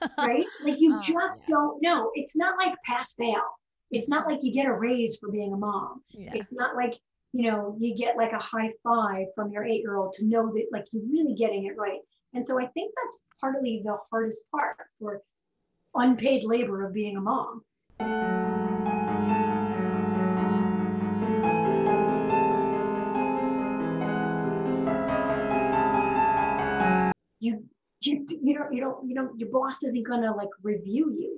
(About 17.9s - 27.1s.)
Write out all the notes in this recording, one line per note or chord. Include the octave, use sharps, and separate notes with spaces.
A3 F#5
F#3
G#2
G#2
G#2 G#5
G#2
A3 A5
G#2
F#3
G#2
F#3
G#2
G#2
G#2
G#2
A3
E3 G#5
C3
G#3 G#5
C3
C3 A5
C3
G#3
G#3
C4 G#5
C4
G#3
E3
G#3 F#5
E3
C3
C4
C#2 E5
C#2 D#5
C#2 E5
C3 G#5
C#2 A5
C3 G#5
C3 A5
C#2 G#5
C#2 F#5
F#3 G#5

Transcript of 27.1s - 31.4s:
You you you don't you don't you don't your boss isn't gonna like review you.